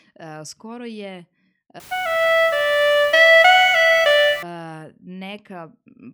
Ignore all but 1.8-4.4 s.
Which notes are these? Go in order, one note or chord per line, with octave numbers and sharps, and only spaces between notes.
F#5
E5
D5
E5
F#5
E5
D5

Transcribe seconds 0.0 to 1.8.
E, skoro je e,